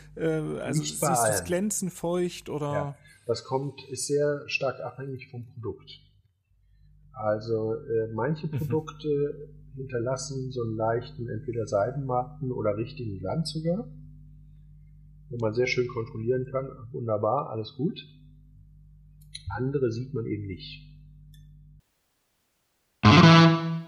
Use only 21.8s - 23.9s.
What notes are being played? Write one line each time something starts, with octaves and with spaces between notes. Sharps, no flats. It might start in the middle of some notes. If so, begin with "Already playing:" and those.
G#2
D3
F3
E3